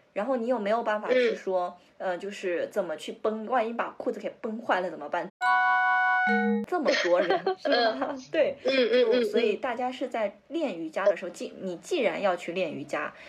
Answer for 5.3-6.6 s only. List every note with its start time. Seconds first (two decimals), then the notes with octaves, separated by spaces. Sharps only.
5.42 F#5 B5 C#6
6.27 G#3 A#4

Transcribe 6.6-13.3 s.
这么多人 是吧？对，嗯嗯嗯。所以大家是在练瑜伽的时候，既你既然要去练瑜伽，